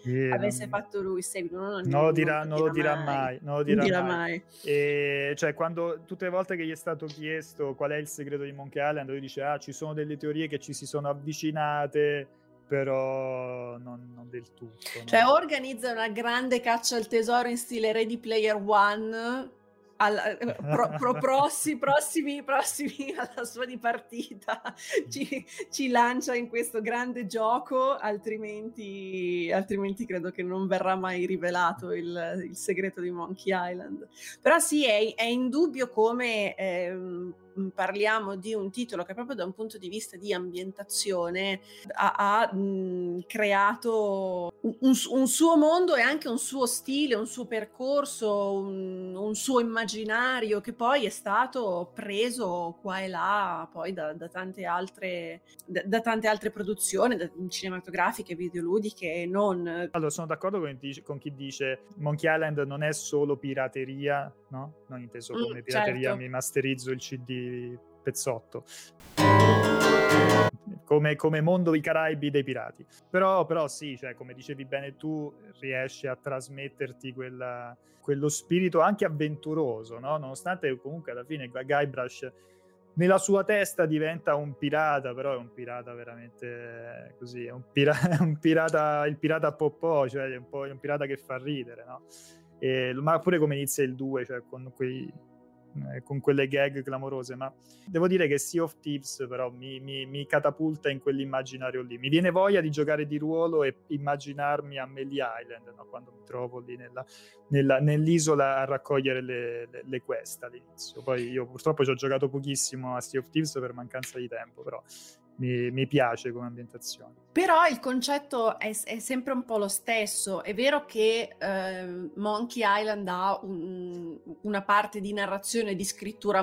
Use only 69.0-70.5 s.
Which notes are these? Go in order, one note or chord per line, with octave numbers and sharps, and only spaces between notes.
G#2 E3 F#3 G3
A3 E4
D#4 F5
F#4 G4 A4 A#4 C5 F5
A2 D#3 F3 F#3
C#4 F#4 A4 B4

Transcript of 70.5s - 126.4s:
come, come, mondo i Caraibi dei pirati. Però, però sì, cioè, come dicevi bene tu, riesci a trasmetterti quella, quello spirito anche avventuroso, no? nonostante comunque alla fine Guybrush nella sua testa diventa un pirata, però è un pirata veramente così, è un, pira- un pirata, il pirata popò, cioè è un, è un pirata che fa ridere, no? E, ma pure come inizia il 2, cioè con quei eh, con quelle gag clamorose, ma devo dire che Sea of Thieves però mi, mi, mi, catapulta in quell'immaginario lì. Mi viene voglia di giocare di ruolo e immaginarmi a Melly Island, no? quando mi trovo lì nella, nella, nell'isola a raccogliere le, le, le, quest all'inizio. Poi io purtroppo ci ho giocato pochissimo a Sea of Thieves per mancanza di tempo, però mi, mi, piace come ambientazione. Però il concetto è, è, sempre un po' lo stesso. È vero che eh, Monkey Island ha un, una parte di narrazione e di scrittura